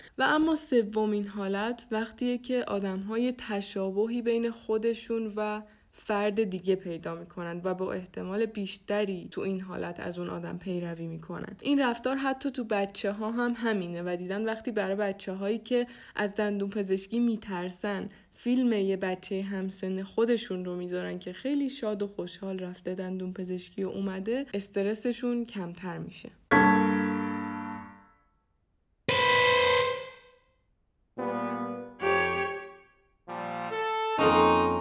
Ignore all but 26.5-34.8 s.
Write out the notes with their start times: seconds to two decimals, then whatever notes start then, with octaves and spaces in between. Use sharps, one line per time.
26.51 G2 A#3 A4 C#6 G#6 B6
29.09 B4 C5
31.18 A#2 G3 B3
32.01 F2 G4 C#5
33.28 A#2 F3 G3
33.71 A4
34.18 F2 A#3 C#4 D#4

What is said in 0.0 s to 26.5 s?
و اما سومین حالت وقتیه که آدم های تشابهی بین خودشون و فرد دیگه پیدا می‌کنن و با احتمال بیشتری تو این حالت از اون آدم پیروی می‌کنن این رفتار حتی تو بچه ها هم همینه و دیدن وقتی برای بچه هایی که از دندون پزشکی میترسن فیلم یه بچه همسن خودشون رو می‌ذارن که خیلی شاد و خوشحال رفته دندون پزشکی و اومده استرسشون کمتر میشه.